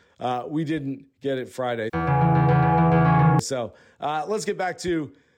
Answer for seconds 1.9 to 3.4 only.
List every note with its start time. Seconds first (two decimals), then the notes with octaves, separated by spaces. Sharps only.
1.93 E2
2.07 C#3
2.21 E3
2.35 E2
2.49 E2
2.62 C#3
2.78 E3
2.91 E2
3.05 C#4
3.19 D#3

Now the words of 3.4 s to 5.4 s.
So uh, let's get back to